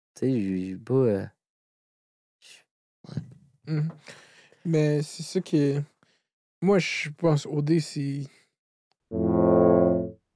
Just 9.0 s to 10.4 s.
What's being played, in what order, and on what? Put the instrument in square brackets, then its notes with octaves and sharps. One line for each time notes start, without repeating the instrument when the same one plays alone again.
[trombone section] F2 A2